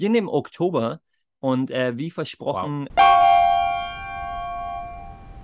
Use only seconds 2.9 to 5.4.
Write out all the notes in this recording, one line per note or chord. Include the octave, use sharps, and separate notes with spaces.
F5 G5 C#6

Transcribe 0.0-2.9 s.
sind im Oktober und äh, wie versprochen